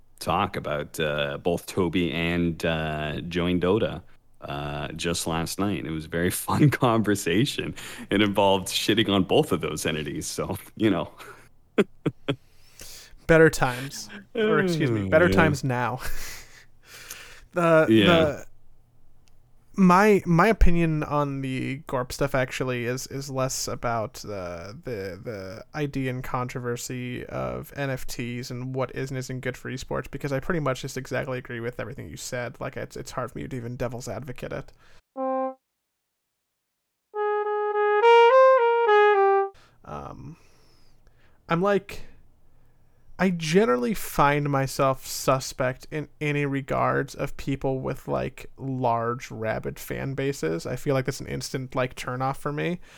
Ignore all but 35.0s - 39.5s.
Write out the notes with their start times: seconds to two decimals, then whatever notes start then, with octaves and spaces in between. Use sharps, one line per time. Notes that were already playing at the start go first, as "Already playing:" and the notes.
35.17 C4
37.15 G#4
37.45 G#4
37.73 G#4
38.02 A#4
38.30 C5
38.58 A#4
38.87 G#4
39.14 G4